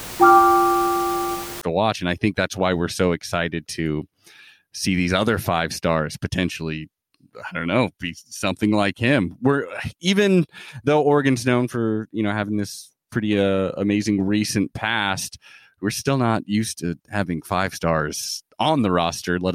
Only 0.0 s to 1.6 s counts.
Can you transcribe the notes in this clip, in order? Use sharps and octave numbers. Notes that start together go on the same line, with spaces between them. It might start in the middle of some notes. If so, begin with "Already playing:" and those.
F4 G5 D6 F6